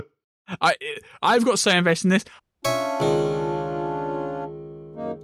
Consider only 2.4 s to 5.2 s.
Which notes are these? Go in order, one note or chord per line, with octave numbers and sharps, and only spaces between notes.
C#4 D4 F4 C#5 E5 G#5
C#2 D#3
F#2 A#3 D#4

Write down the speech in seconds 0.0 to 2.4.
I I've got so invested in this.